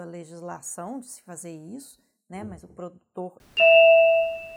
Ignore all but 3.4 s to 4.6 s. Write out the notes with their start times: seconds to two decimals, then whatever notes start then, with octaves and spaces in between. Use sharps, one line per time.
3.57 E5 E7 F7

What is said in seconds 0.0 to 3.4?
a legislação, de se fazer isso, né? mas o produtor